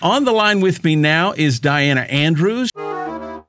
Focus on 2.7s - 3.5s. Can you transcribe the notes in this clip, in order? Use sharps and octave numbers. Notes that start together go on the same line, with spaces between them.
D#3 G#4
F#4
D#2 E4
E4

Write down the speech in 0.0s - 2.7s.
On the line with me now is Diana Andrews.